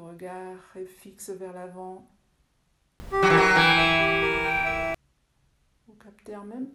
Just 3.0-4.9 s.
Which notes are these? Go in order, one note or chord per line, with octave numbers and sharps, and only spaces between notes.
G4
F#3
E3
F#3 A#4
E3 G5
E5
G4
A#4
G5
E5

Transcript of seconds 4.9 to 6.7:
Vous captez en même